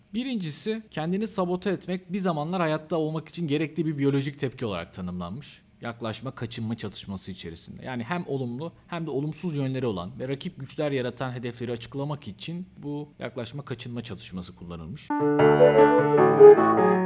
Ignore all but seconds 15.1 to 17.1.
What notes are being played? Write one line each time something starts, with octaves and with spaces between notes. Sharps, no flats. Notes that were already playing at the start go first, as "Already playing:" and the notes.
Already playing: D4
D3
D2 A4
A3 B4 D5
D4 A4 C#5
B4
D3
A4
A1 F#4
A2 G#4
A1 F#4
F#3 G#4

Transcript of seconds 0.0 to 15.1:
Birincisi kendini sabote etmek bir zamanlar hayatta olmak için gerekli bir biyolojik tepki olarak tanımlanmış yaklaşma kaçınma çatışması içerisinde. Yani hem olumlu hem de olumsuz yönleri olan ve rakip güçler yaratan hedefleri açıklamak için bu yaklaşma kaçınma çatışması kullanılmış.